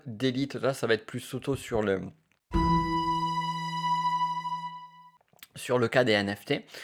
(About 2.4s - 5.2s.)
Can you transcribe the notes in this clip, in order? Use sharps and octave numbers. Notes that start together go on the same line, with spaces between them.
E3 B5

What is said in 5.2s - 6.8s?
sur le cas des NFT.